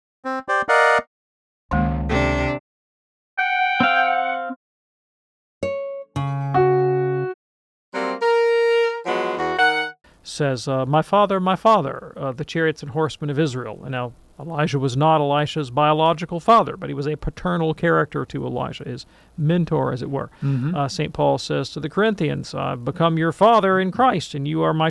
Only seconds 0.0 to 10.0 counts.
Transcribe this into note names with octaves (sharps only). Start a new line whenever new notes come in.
C4
G4 C5 D5
A#4 D5 D#5 F5 F#5
C#2 D#3 G#3 A#3
C3 D4 A4
F#5 G5
C4 F5
C#5
C#3
F#4
F#3 G3 A#3 C4
A#4
F3 F#3 G#3 B3 F#4
E2 F#4
D#3 A#4 F#5